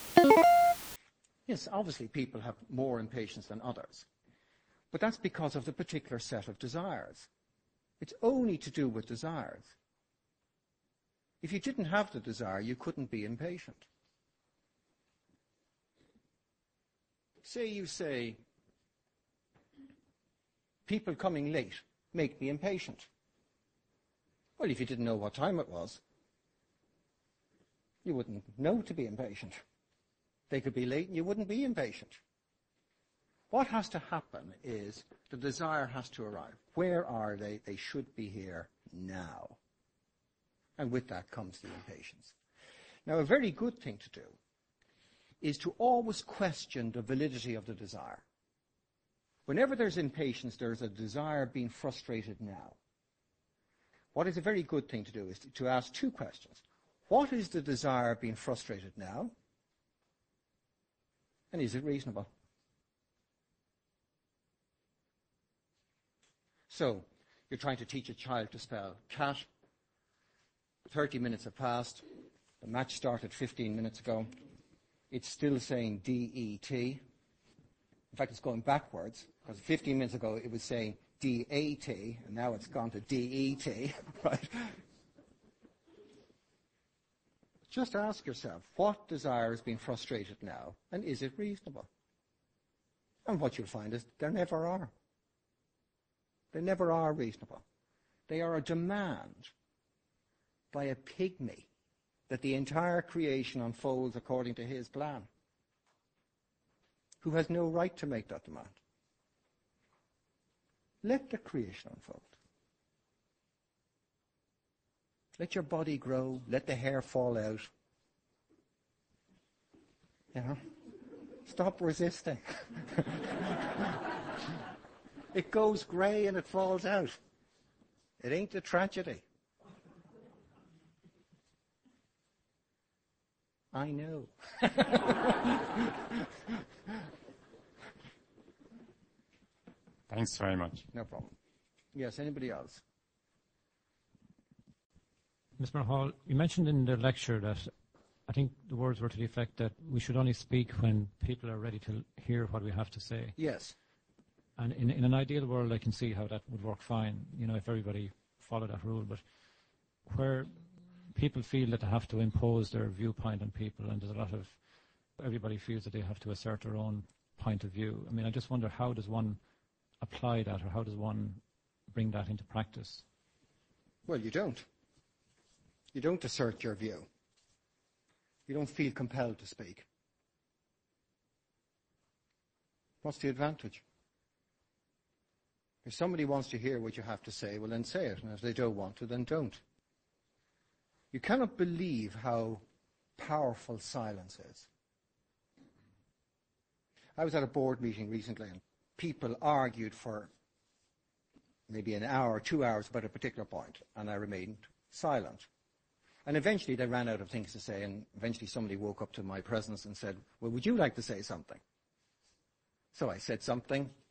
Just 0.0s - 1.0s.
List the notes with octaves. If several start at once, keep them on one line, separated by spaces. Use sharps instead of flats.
F4
C#4
A4
E4
F5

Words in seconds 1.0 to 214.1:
Yes, obviously people have more impatience than others. But that's because of the particular set of desires. It's only to do with desires. If you didn't have the desire, you couldn't be impatient. Say you say, people coming late make me impatient. Well, if you didn't know what time it was, you wouldn't know to be impatient. They could be late and you wouldn't be impatient. What has to happen is the desire has to arrive. Where are they? They should be here now. And with that comes the impatience. Now, a very good thing to do is to always question the validity of the desire. Whenever there's impatience, there's a desire being frustrated now. What is a very good thing to do is to, ask two questions. What is the desire being frustrated now? And is it reasonable? So, you're trying to teach a child to spell cat. 30 minutes have passed. The match started 15 minutes ago. It's still saying D-E-T. In fact, it's going backwards, because 15 minutes ago it was saying D-A-T, and now it's gone to D-E-T, right? Just ask yourself, what desire is being frustrated now, and is it reasonable? And what you'll find is there never are. They never are reasonable. They are a demand by a pygmy that the entire creation unfolds according to his plan, who has no right to make that demand. Let the creation unfold. Let your body grow. Let the hair fall out. You know? Stop resisting. it goes grey and it falls out. It ain't a tragedy. I know. Thanks very much. No problem. Yes, anybody else? Mr. Hall, you mentioned in the lecture that I think the words were to the effect that we should only speak when people are ready to hear what we have to say. Yes. And in, in an ideal world, I can see how that would work fine, you know, if everybody followed that rule. But where people feel that they have to impose their viewpoint on people, and there's a lot of, everybody feels that they have to assert their own point of view. I mean, I just wonder how does one apply that, or how does one bring that into practice? Well, you don't. You don't assert your view. You don't feel compelled to speak. What's the advantage? If somebody wants to hear what you have to say, well then say it, and if they don't want to, then don't. You cannot believe how powerful silence is. I was at a board meeting recently and people argued for maybe an hour, two hours about a particular point, and I remained silent. And eventually they ran out of things to say, and eventually somebody woke up to my presence and said, well, would you like to say something? So I said something